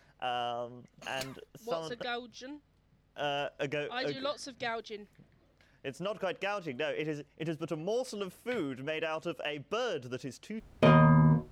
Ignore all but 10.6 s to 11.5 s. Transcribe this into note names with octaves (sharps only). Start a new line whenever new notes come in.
D#2 B2 A#4 D#5